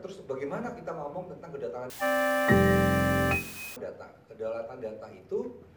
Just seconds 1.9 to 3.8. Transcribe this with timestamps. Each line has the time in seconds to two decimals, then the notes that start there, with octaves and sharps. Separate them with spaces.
2.00 C4 D5
2.48 F1 G3 A#6
3.31 D#7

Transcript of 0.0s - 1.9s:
Terus bagaimana kita ngomong tentang kedatangan